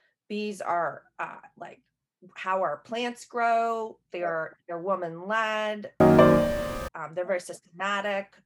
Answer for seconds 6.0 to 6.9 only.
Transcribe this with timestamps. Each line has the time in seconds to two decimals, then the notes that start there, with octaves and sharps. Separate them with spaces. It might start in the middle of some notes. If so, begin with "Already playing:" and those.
Already playing: F#2 D#3 F#3 A#3 C#5 D#5
6.19 C5 D5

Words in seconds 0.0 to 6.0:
bees are uh, like how our plants grow. They are they're woman led.